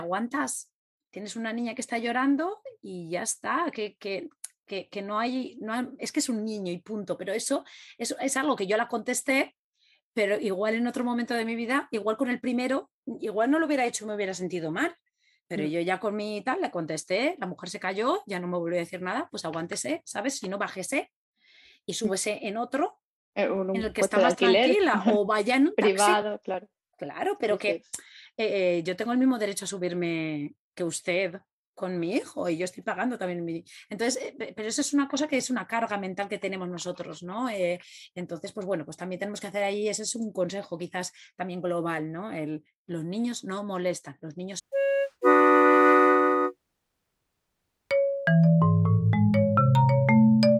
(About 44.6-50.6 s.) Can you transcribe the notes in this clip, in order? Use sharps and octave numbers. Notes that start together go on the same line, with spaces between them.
C#5
D4 F#4 B4 D#6
C#5
E3
D5
G#2
A2
G#3
C#5
C3
A#5
C#5
A3
D5